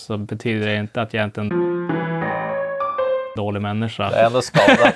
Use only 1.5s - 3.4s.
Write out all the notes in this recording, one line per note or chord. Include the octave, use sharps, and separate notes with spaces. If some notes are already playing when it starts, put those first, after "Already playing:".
F3
E3
A1
C#5
D6
C5